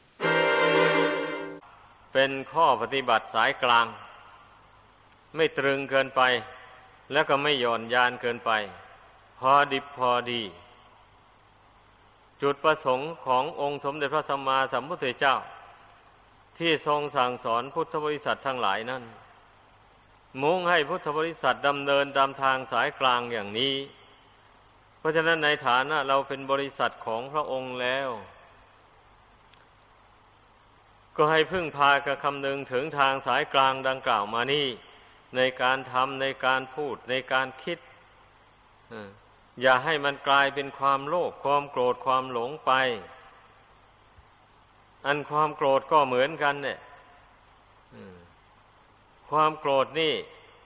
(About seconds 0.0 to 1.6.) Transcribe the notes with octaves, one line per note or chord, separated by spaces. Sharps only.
E3 D4 G4 A#4 C5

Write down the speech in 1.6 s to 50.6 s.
เป็นข้อปฏิบัติสายกลางไม่ตรึงเกินไปแล้วก็ไม่หย่อนยานเกินไปพอดิบพอดีจุดประสงค์ขององค์สมเด็จพระสัมมาสัมพุทธเจ้าที่ทรงสั่งสอนพุทธบริษัททั้งหลายนั้นมุ่งให้พุทธบริษัทดำเนินตามทางสายกลางอย่างนี้เพราะฉะนั้นในฐานะเราเป็นบริษัทของพระองค์แล้วก็ให้พึ่งพากระคำนึงถึงทางสายกลางดังกล่าวมานี่ในการทำในการพูดในการคิดอย่าให้มันกลายเป็นความโลภความโกรธความหลงไปอันความโกรธก็เหมือนกันเนี่ยความโกรธนี่